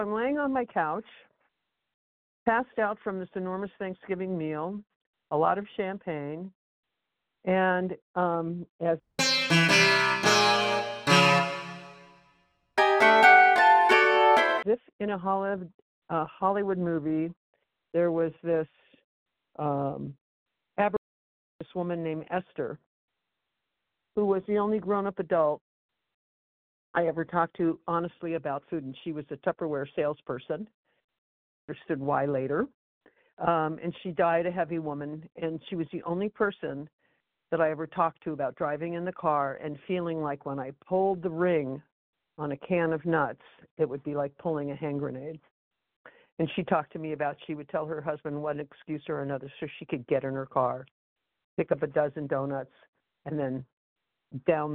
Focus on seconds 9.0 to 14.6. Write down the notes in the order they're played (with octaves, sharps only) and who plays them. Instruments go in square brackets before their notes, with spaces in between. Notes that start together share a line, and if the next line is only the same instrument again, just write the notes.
[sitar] C4
E3
C3 G3
A#2 G#3
C#3 F3
[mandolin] G4 D#5 G#5 A#5
A3 D4 E5
G4 F#5
F4 A5
F#4 A4 C#5 D5
E4 C5 B5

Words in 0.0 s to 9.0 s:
I'm laying on my couch, passed out from this enormous Thanksgiving meal, a lot of champagne, and um, as